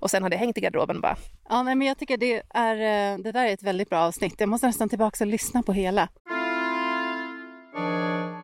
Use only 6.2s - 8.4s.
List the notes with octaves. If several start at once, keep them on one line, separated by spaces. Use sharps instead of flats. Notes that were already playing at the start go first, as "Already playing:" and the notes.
A3 C4 E4 F4
D#3 F3 D4 G#4 C#5 D5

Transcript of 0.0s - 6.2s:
Och sen har det hängt i garderoben bara. Ja, nej, men jag tycker det, är, eh, det där är ett väldigt bra avsnitt. Jag måste nästan tillbaka och lyssna på hela.